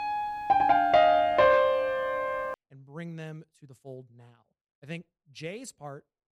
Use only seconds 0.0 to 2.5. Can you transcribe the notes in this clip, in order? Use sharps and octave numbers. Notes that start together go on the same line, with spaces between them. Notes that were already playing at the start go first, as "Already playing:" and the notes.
Already playing: G#5
G5
G#5
F5 G5
D#5 F5
C5 D5